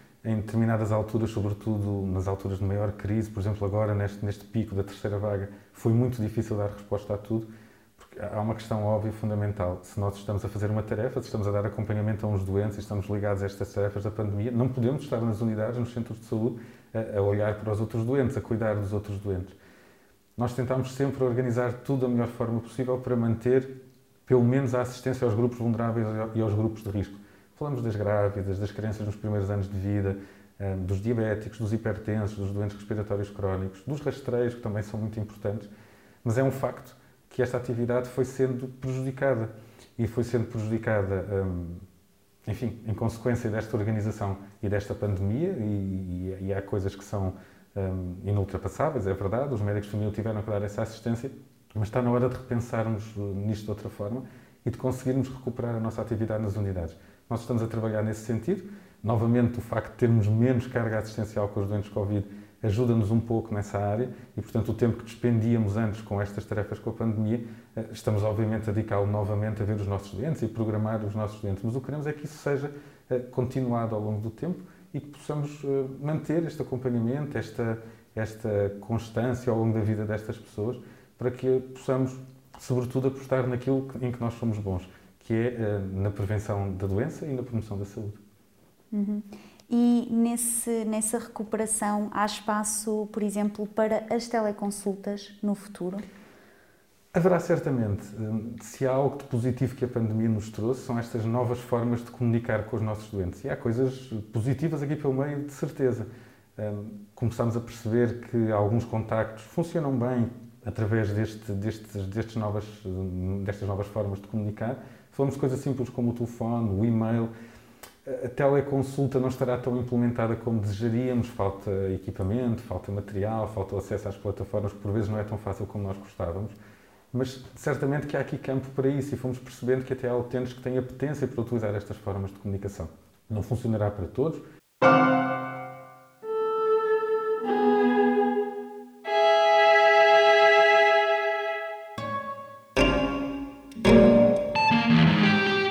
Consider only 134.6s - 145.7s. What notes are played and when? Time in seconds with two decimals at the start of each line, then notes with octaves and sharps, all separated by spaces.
134.82 C3 C5 F5 F#5 D6 F6
136.26 A4
137.41 B3 G#4
139.07 G#4 E5
141.98 C#5
142.77 C3 C#4 D4 F4
143.85 B2 F#3 G#3 A#3 C4 D4
144.56 A5
144.72 A#3
144.90 E2
145.07 G#2
145.23 G4
145.47 G4